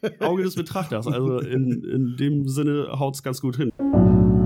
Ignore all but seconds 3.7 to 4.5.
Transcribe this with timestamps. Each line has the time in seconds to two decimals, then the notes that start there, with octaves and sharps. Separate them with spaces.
3.79 C#4
3.93 B1 A2 F#3 A3 D4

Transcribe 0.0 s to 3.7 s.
Auge des Betrachters. Also in, in dem Sinne haut's ganz gut hin.